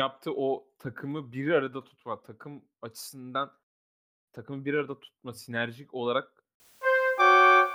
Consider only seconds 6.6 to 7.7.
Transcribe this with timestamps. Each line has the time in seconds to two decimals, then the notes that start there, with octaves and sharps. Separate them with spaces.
6.83 C5
7.19 F#4 C#5 G5 D6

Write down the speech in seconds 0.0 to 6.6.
yaptığı o takımı bir arada tutma, takım açısından takımı bir arada tutma, sinerjik olarak